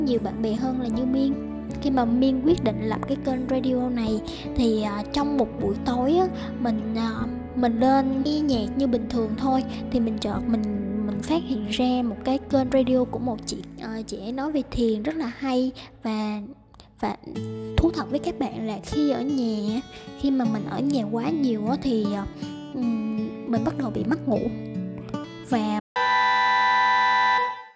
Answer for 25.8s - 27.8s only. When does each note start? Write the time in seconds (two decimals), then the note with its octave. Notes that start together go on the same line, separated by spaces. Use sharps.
25.96 B4 G5 A5 B5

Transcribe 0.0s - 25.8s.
nhiều bạn bè hơn là như miên khi mà miên quyết định lập cái kênh radio này thì uh, trong một buổi tối á, mình uh, mình lên nghe nhạc như bình thường thôi. Thì mình chợt mình mình phát hiện ra một cái kênh radio của một chị uh, chị ấy nói về thiền rất là hay. Và và thú thật với các bạn là khi ở nhà khi mà mình ở nhà quá nhiều á thì uh, mình bắt đầu bị mất ngủ. Và